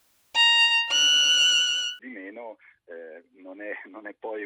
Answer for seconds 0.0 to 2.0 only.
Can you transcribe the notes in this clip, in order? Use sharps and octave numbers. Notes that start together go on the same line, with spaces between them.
A#5
F6 F#6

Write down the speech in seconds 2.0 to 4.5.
di meno eh, non, è, non, è, poi